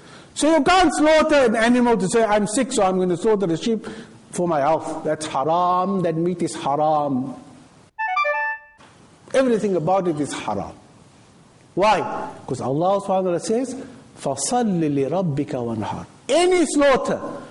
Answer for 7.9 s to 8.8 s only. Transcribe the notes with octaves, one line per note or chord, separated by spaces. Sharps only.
A5
F#5
D6
D5
A5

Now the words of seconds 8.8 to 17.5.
Everything about it is haram. Why? Because Allah subhanahu wa ta'ala says, فَصَلِّ لِرَبِّكَ وَانْحَرْ Any slaughter